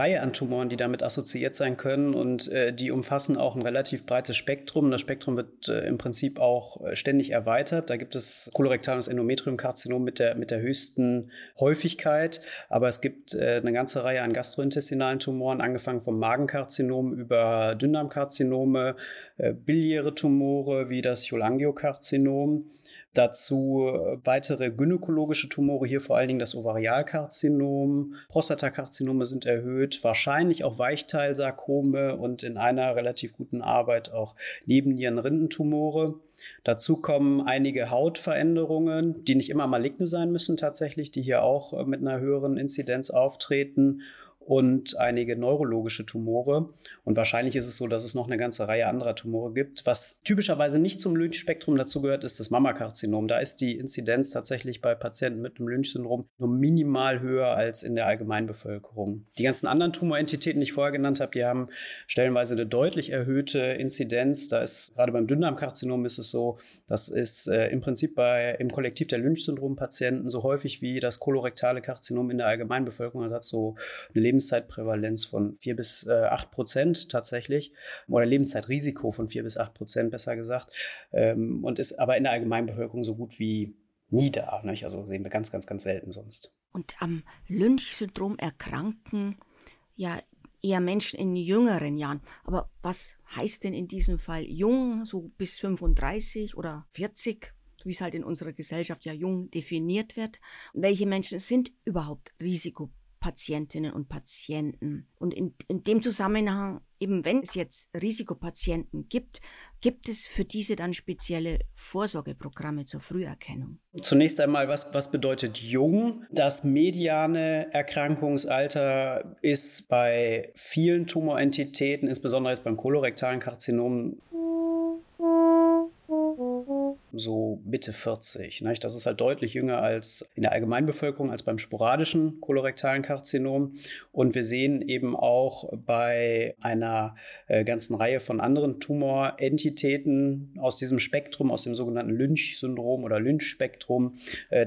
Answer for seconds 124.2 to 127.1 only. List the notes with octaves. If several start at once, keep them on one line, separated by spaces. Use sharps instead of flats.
E4
E4
D#4
B3
C#4